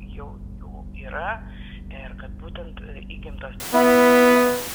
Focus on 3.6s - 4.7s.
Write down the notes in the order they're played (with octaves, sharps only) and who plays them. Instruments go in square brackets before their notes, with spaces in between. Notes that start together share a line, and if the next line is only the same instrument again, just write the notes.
[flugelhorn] B3 [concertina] E4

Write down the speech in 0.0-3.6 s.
jau, jau yra ir kad būtent įgimtos